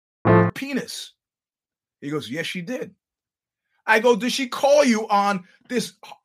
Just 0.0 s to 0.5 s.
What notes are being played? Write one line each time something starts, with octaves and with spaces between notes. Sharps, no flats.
A2 F3 A3